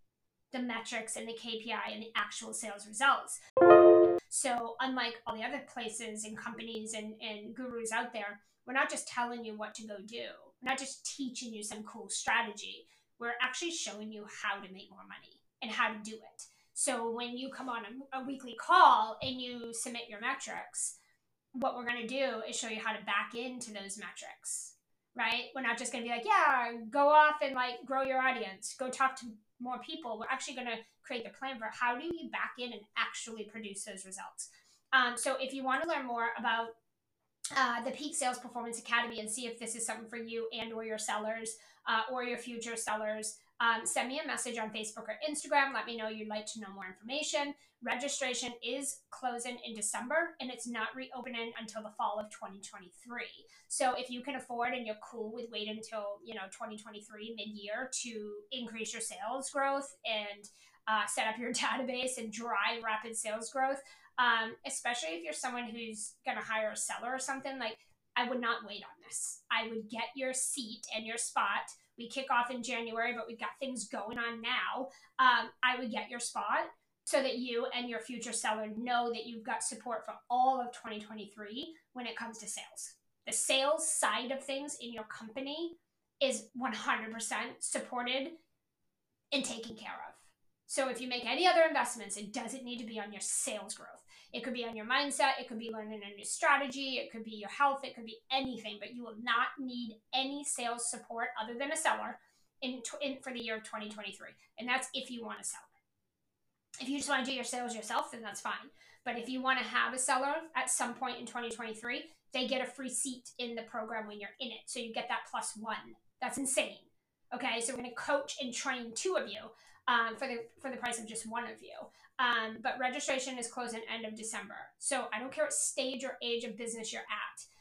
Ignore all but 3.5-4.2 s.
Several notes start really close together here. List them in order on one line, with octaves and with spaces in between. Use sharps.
C5 F4 A4 D#5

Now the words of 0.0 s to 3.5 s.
the metrics and the KPI and the actual sales results.